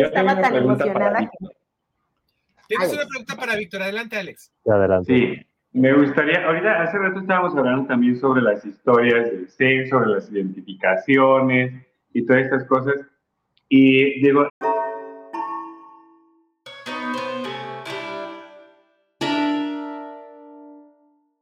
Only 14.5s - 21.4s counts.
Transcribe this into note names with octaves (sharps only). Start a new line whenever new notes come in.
C#4 G4 A4 C#5 E5 A#5
E4 A5 B5 C#6
C#5
B3 D#4 C#5
B3 C5
C3 A3 C#4
G3 G#3 D4 E4
D4 A#4 D5 E5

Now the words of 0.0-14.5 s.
Yo estaba tan emocionada. Tienes Alex. una pregunta para Víctor. Adelante, Alex. Adelante. Sí, me gustaría, ahorita hace rato estábamos hablando también sobre las historias del ser, sobre las identificaciones y todas estas cosas. Y digo,